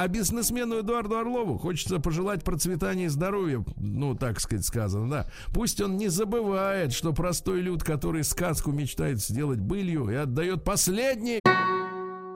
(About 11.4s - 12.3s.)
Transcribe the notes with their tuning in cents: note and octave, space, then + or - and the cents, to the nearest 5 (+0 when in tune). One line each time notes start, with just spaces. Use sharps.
F#3 +0 F#4 +15